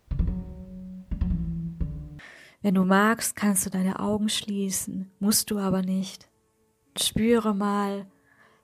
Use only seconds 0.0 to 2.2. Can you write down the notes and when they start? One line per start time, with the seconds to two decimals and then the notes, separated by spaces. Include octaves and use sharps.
0.11 D3
0.19 E3
0.27 F#3
1.11 G3
1.21 F#3
1.30 E3
1.81 D3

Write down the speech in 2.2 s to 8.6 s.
Wenn du magst, kannst du deine Augen schließen, musst du aber nicht. Spüre mal